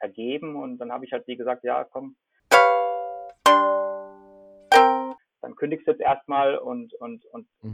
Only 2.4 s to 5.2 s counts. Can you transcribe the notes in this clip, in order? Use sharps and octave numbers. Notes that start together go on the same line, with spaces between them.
G4 B4 C#5 F5
G3 D4 C6
C4 A#4 G5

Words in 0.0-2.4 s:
ergeben. Und dann habe ich halt wie gesagt, ja, komm,